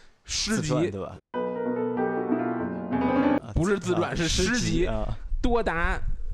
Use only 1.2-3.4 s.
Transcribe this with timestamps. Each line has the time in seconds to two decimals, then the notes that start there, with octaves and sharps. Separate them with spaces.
1.34 B1 B4
1.55 A#4
1.65 B2
1.76 A4
1.96 B1 G4
2.17 F#4
2.28 B2 E4
2.39 F4
2.60 F#1
2.91 E2 C3
3.01 B3
3.08 C4
3.16 C#4
3.23 D4